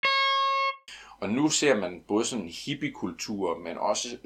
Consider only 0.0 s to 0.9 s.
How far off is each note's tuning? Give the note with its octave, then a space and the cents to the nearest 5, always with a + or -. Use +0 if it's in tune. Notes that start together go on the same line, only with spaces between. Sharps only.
C#5 -30